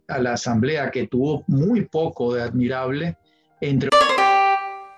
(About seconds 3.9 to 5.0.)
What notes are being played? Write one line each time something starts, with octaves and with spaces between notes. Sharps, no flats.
D5
C#5
C5
G4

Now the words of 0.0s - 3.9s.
a la Asamblea, que tuvo muy poco de admirable, entre